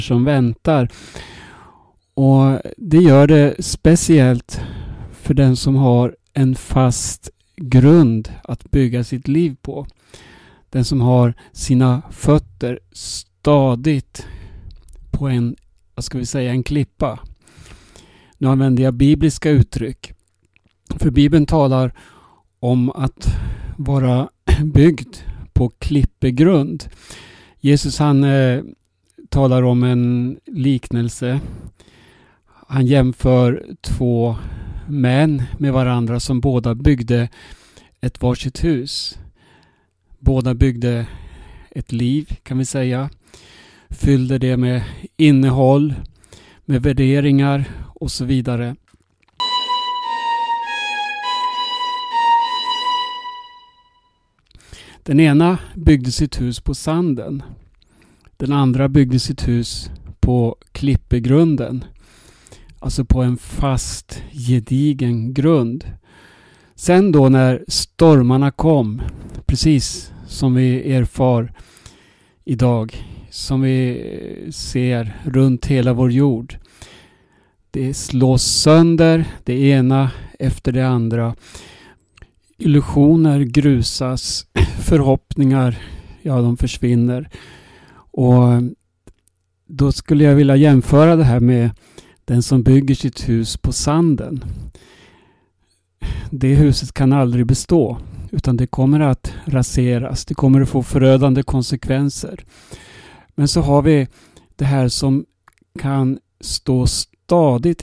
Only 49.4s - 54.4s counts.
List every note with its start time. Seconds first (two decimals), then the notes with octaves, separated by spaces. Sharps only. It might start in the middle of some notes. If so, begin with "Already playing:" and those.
Already playing: B5
50.06 A#5
50.65 G#5
51.23 B5
51.54 B5
52.12 A#5
52.42 B5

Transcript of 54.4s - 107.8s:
Den ena byggde sitt hus på sanden. Den andra byggde sitt hus på klippegrunden. Alltså på en fast, gedigen grund. Sen då när stormarna kom, precis som vi erfar idag, som vi eh, ser runt hela vår jord. Det slås sönder, det ena efter det andra. Illusioner grusas, förhoppningar, ja de försvinner. Och eh, då skulle jag vilja jämföra det här med den som bygger sitt hus på sanden det huset kan aldrig bestå. Utan det kommer att raseras. Det kommer att få förödande konsekvenser. Men så har vi det här som kan stå stadigt